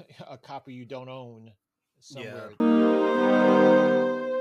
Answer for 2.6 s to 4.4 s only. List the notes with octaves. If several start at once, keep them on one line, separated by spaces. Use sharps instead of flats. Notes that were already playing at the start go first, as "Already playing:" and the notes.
Already playing: G3 A#3 D#4
C5
D#3 G3 B3 D#4